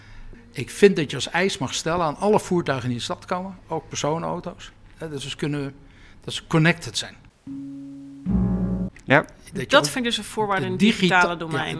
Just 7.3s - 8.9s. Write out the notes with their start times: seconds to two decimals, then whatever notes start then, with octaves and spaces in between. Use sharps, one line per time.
7.47 C#4
8.26 A#1 F#3 G#3